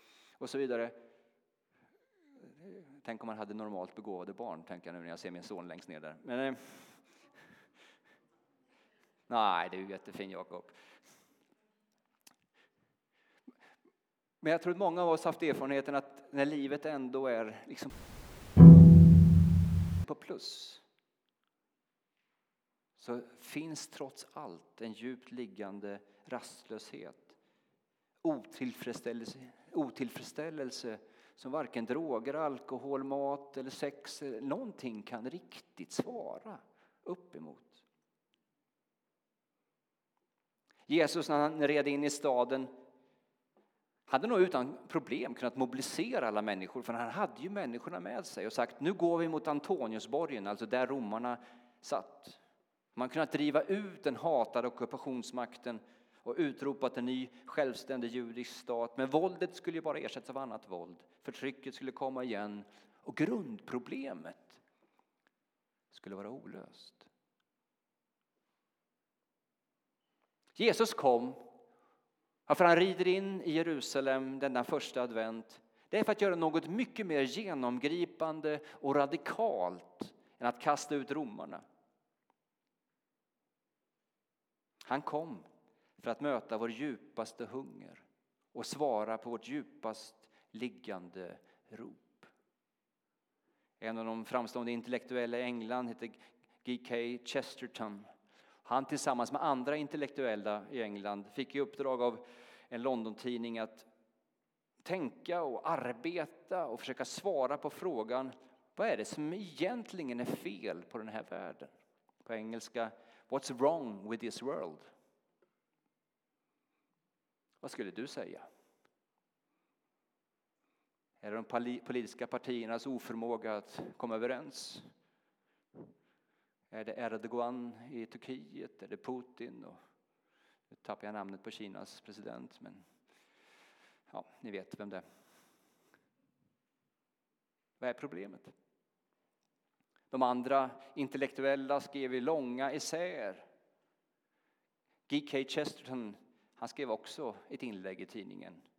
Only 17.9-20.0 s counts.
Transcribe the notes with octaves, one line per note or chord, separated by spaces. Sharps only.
F1 C2 F#2 E3